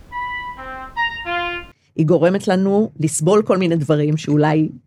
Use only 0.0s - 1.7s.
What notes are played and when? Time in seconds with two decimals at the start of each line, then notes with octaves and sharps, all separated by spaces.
0.11 B5
0.57 C4
0.96 A#5
1.26 F4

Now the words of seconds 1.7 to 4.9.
היא גורמת לנו לסבול כל מיני דברים שאולי